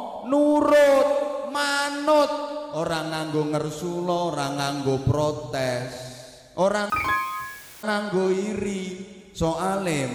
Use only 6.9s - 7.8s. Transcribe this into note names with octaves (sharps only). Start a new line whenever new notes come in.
C6 D#6 G#6 C#7 D7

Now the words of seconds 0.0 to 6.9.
nurut, manut, ora nganggo ngersula, ora nganggo protes, ora